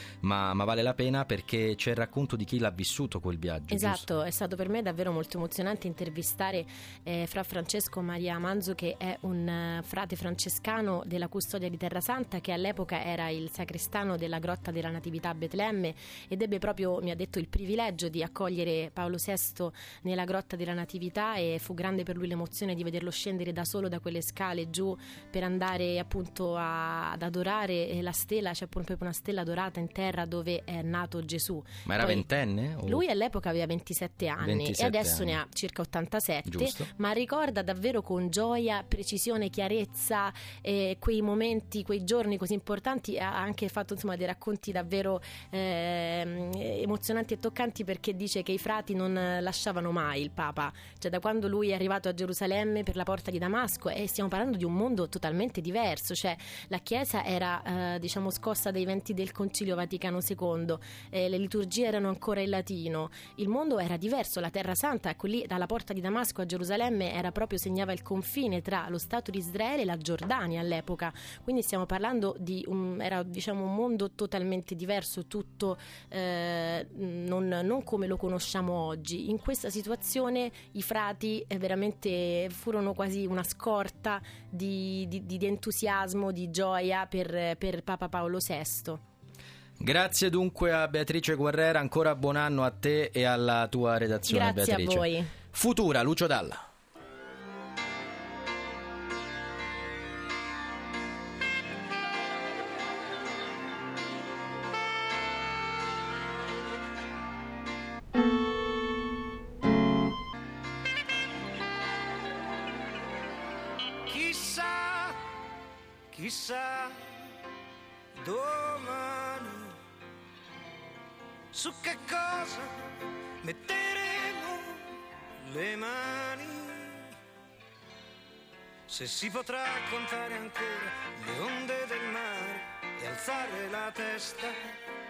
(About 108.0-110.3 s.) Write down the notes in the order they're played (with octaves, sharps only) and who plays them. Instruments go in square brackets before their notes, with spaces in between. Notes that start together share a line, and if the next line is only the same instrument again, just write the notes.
[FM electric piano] A#3 B3 [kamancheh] A4 C#6
[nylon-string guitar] C#3 F#3 A3 [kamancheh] C6